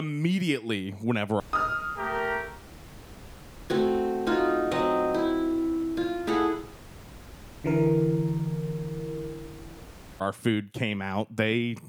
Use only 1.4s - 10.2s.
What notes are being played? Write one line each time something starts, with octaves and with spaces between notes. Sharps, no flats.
D#6 F6
A3 G4 A#4
A3 C4 F#4
D#4 F4 F#4
F#3 C4 D#5
E4
F4
E4 G#4 A4 F#5
D3 E3 A#4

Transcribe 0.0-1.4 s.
immediately whenever